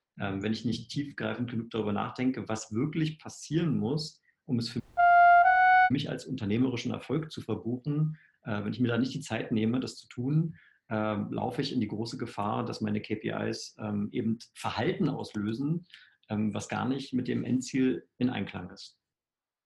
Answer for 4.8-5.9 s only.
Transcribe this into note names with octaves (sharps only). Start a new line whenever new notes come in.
F5
F#5